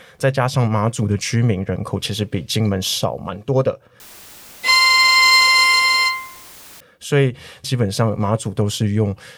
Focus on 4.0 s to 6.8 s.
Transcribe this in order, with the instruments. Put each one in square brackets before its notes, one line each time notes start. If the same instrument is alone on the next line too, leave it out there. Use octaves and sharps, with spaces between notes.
[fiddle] C6 F6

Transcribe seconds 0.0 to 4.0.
再加上马祖的居民人口其实比金门少蛮多的。